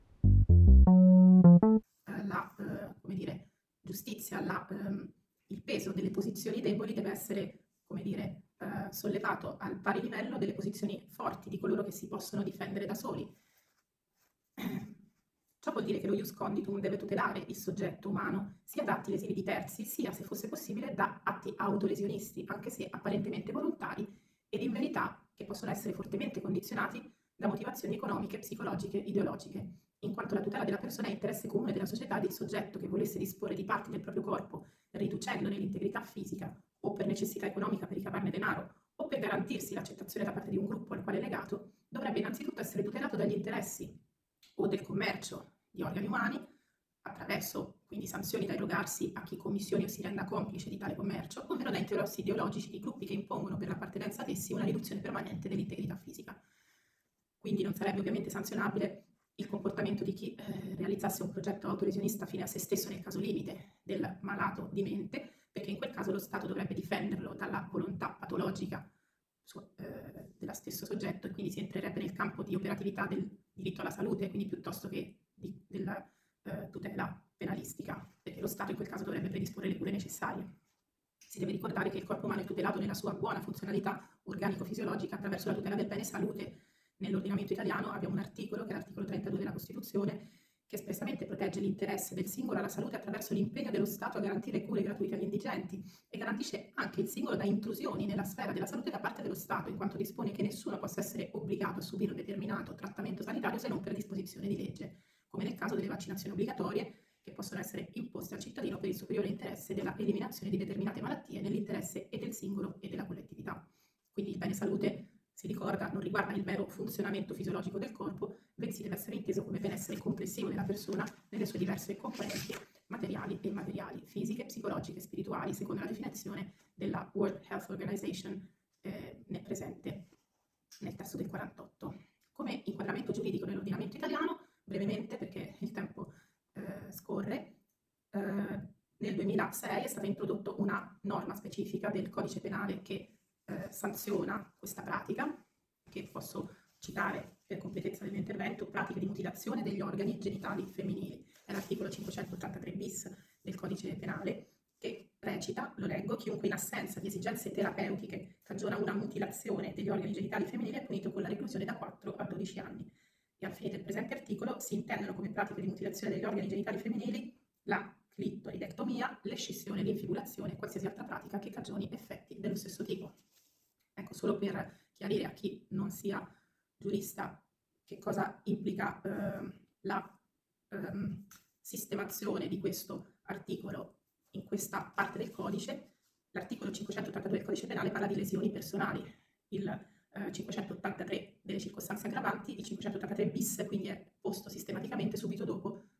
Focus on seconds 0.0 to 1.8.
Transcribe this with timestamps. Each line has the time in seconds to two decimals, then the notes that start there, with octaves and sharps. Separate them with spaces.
0.24 G1
0.49 F2
0.68 C2
0.87 F#3
1.44 F3
1.63 A3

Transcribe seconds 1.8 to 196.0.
eh, la eh, dire, giustizia, la, ehm, il peso delle posizioni deboli deve essere come dire, eh, sollevato al pari livello delle posizioni forti di coloro che si possono difendere da soli. Ciò vuol dire che lo ius conditum deve tutelare il soggetto umano sia da atti lesivi di terzi, sia, se fosse possibile, da atti autolesionisti, anche se apparentemente volontari, ed in verità che possono essere fortemente condizionati da motivazioni economiche, psicologiche, ideologiche, in quanto la tutela della persona è interesse comune della società del soggetto che volesse disporre di parti del proprio corpo, riducendone l'integrità fisica, o per necessità economica per ricavarne denaro, o per garantirsi l'accettazione da parte di un gruppo al quale è legato, dovrebbe innanzitutto essere tutelato dagli interessi o del commercio di organi umani, attraverso quindi sanzioni da erogarsi a chi commissioni o si renda complice di tale commercio, ovvero da interessi ideologici di gruppi che impongono per l'appartenenza ad essi una riduzione permanente dell'integrità fisica. Quindi non sarebbe ovviamente sanzionabile il comportamento di chi eh, realizzasse un progetto autolesionista fine a se stesso nel caso limite del malato di mente, perché in quel caso lo Stato dovrebbe difenderlo dalla volontà patologica su, eh, dello stesso soggetto e quindi si entrerebbe nel campo di operatività del diritto alla salute, quindi piuttosto che di, della eh, tutela penalistica, perché lo Stato in quel caso dovrebbe predisporre le cure necessarie. Si deve ricordare che il corpo umano è tutelato nella sua buona funzionalità organico-fisiologica attraverso la tutela del bene salute. Nell'ordinamento italiano abbiamo un articolo, che è l'articolo 32 della Costituzione, che espressamente protegge l'interesse del singolo alla salute attraverso l'impegno dello Stato a garantire cure gratuite agli indigenti e garantisce anche il singolo da intrusioni nella sfera della salute da parte dello Stato, in quanto dispone che nessuno possa essere obbligato a subire un determinato trattamento sanitario se non per disposizione di legge come nel caso delle vaccinazioni obbligatorie, che possono essere imposte al cittadino per il superiore interesse della eliminazione di determinate malattie nell'interesse e del singolo e della collettività. Quindi il bene salute, si ricorda, non riguarda il vero funzionamento fisiologico del corpo, bensì deve essere inteso come benessere complessivo della persona nelle sue diverse componenti materiali e immateriali, fisiche, psicologiche, spirituali, secondo la definizione della World Health Organization eh, presente nel testo del 48. Come inquadramento giuridico nell'ordinamento italiano, brevemente perché il tempo eh, scorre, eh, nel 2006 è stata introdotta una norma specifica del codice penale che eh, sanziona questa pratica, che posso citare per completezza del mio intervento, pratiche di mutilazione degli organi genitali femminili. È l'articolo 583 bis del codice penale che recita, lo leggo, chiunque in assenza di esigenze terapeutiche cagiona una mutilazione degli organi genitali femminili è punito con la reclusione da 4 a 12 anni e al fine del presente articolo si intendono come pratiche di mutilazione degli organi genitali femminili la clitoridectomia, l'escissione, l'infibulazione e qualsiasi altra pratica che cagioni effetti dello stesso tipo. Ecco, solo per chiarire a chi non sia giurista che cosa implica eh, la eh, sistemazione di questo articolo. In questa parte del codice, l'articolo 582 del codice penale parla di lesioni personali. Il 583 eh, delle circostanze aggravanti, il 583 bis quindi è posto sistematicamente subito dopo